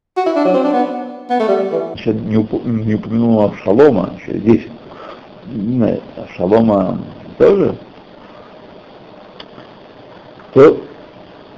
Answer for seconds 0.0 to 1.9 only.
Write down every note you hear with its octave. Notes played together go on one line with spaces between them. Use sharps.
F#4
E4
D4
F#3
C4
D4
B3
B3
A3
G3
E3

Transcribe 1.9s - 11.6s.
еще не, уп, не упомянул Авшалома, еще здесь, Авшалома тоже, то